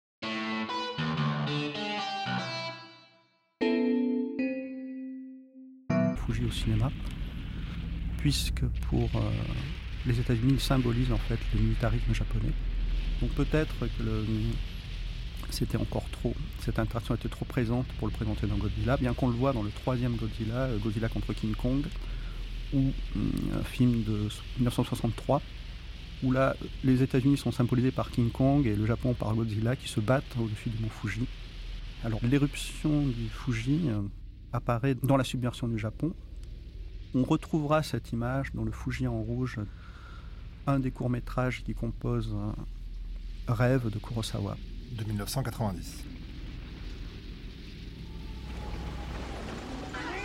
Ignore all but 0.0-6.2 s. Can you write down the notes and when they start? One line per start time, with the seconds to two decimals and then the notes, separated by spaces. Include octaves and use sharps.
0.23 A2
0.70 B4
0.98 D#2
1.17 D2
1.47 D3
1.75 G#3
1.98 G4
2.26 B1
2.39 E4
3.61 B3 C#4 E4 A4
4.39 C4
5.90 A#2 D#3 F#3 B3 E5